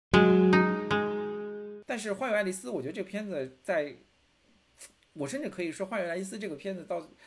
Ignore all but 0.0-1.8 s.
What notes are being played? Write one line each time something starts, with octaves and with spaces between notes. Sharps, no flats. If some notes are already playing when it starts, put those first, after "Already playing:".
F#3 G#3
D#4
G#3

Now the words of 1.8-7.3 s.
但是《花与爱丽丝》，我觉得这片子在，我甚至可以说，《花与爱丽丝》这个片子倒